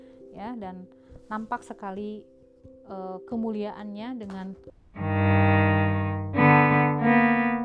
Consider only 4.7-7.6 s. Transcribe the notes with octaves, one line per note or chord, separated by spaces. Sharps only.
G2 D#3
D3 B3
A#3 B3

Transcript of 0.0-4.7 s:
ya dan nampak sekali uh, kemuliaannya dengan